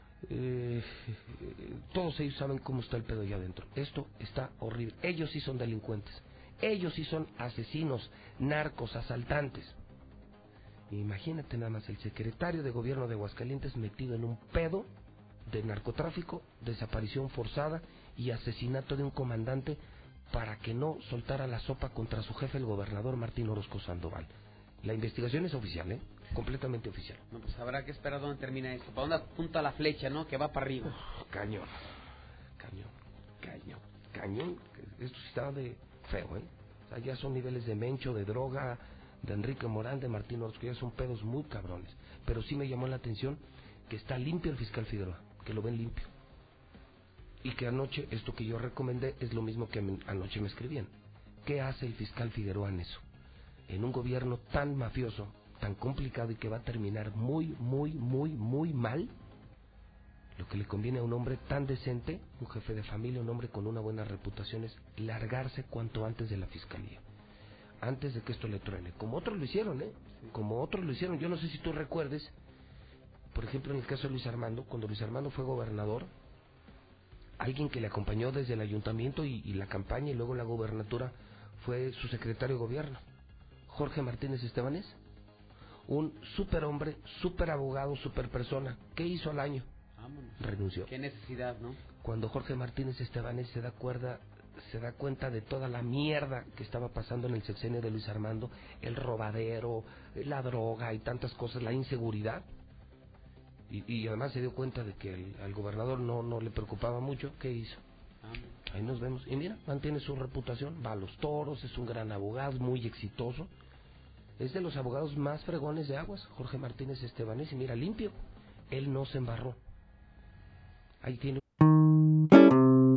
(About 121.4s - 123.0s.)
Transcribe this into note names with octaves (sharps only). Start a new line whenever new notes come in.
D#3
G3 C#4 E4 A4
C3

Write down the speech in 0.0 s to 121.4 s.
eh, todos ellos saben cómo está el pedo allá adentro. Esto está horrible. Ellos sí son delincuentes. Ellos sí son asesinos, narcos, asaltantes. Imagínate nada más el secretario de gobierno de Aguascalientes metido en un pedo de narcotráfico, desaparición forzada y asesinato de un comandante para que no soltara la sopa contra su jefe, el gobernador Martín Orozco Sandoval. La investigación es oficial, ¿eh? Completamente oficial. No, pues habrá que esperar dónde termina esto. ¿Para dónde apunta la flecha, no? Que va para arriba. cañón. Cañón. Cañón. Cañón. Esto sí está de feo, ¿eh? O sea, ya son niveles de Mencho, de droga, de Enrique Morán, de Martín Orozco. Ya son pedos muy cabrones. Pero sí me llamó la atención que está limpio el fiscal Figueroa. Que lo ven limpio. Y que anoche, esto que yo recomendé, es lo mismo que anoche me escribían. ¿Qué hace el fiscal Figueroa en eso? en un gobierno tan mafioso, tan complicado y que va a terminar muy, muy, muy, muy mal, lo que le conviene a un hombre tan decente, un jefe de familia, un hombre con una buena reputación, es largarse cuanto antes de la fiscalía, antes de que esto le truene, como otros lo hicieron, ¿eh? Como otros lo hicieron. Yo no sé si tú recuerdes, por ejemplo, en el caso de Luis Armando, cuando Luis Armando fue gobernador, alguien que le acompañó desde el ayuntamiento y, y la campaña y luego la gobernatura fue su secretario de gobierno Jorge Martínez Estebanés. Un super hombre, super abogado, super persona. ¿Qué hizo al año? Renunció. Qué necesidad, ¿no? Cuando Jorge Martínez Estebanés se da cuerda se da cuenta de toda la mierda que estaba pasando en el sexenio de Luis Armando, el robadero, la droga y tantas cosas, la inseguridad. Y, además se dio cuenta de que al gobernador no, no le preocupaba mucho. ¿Qué hizo? Ahí nos vemos. Y mira, mantiene su reputación, va a los toros, es un gran abogado, muy exitoso. Es de los abogados más fregones de aguas, Jorge Martínez Estebanés, y mira, limpio. Él no se embarró. Ahí tiene